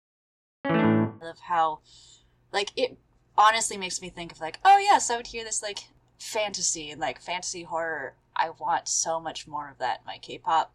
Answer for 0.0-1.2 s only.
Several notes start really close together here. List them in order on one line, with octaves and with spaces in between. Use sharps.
C#4 E3 A3 D4 A2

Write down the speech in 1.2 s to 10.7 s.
love how, like, it honestly makes me think of, like, oh, yes, I would hear this, like, fantasy and, like, fantasy horror. I want so much more of that in my K pop.